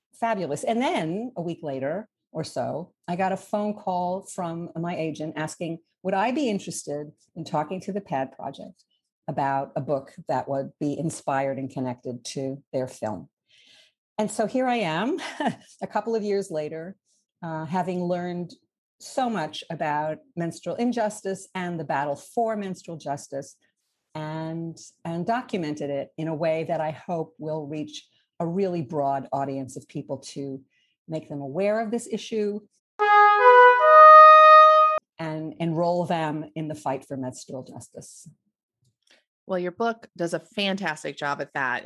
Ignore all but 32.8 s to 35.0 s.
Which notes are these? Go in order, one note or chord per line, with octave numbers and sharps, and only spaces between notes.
G#4
B4
D#5